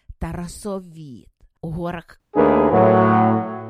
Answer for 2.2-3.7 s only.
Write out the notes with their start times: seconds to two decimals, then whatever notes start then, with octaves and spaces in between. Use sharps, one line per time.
2.35 D#2 A3 D4 G#4 A#4 B4
2.71 A2 F#3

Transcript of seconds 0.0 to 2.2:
Тарасовід. У горах